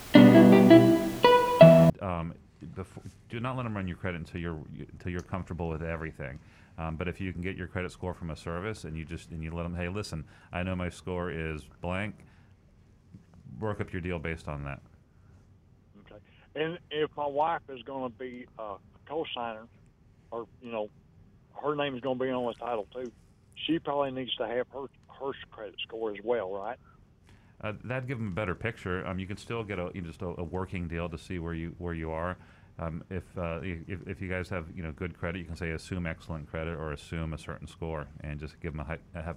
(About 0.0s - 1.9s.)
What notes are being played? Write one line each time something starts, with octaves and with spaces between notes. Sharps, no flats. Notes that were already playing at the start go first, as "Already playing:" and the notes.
B2 G3 B3 D4
E4
G4
E4
B4
E2 E3 E5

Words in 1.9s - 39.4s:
Um, before, do not let them run your credit until you're you- until you're comfortable with everything. Um, but if you can get your credit score from a service and you just and you let them, hey, listen, I know my score is blank. Work up your deal based on that. Okay. And if my wife is going to be a co-signer, or you know, her name is going to be on the title too, she probably needs to have her her credit score as well, right? Uh, that'd give them a better picture. Um, you can still get a you know, just a, a working deal to see where you where you are. Um, if, uh, if if you guys have you know good credit, you can say assume excellent credit or assume a certain score, and just give them a have